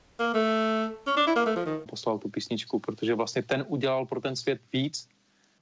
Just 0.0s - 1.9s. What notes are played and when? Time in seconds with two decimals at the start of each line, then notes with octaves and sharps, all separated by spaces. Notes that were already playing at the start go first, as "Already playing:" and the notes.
0.19 A#3
0.34 A3
1.07 C#4
1.17 D4
1.27 E4
1.36 A#3
1.46 A3
1.56 F3
1.65 D#3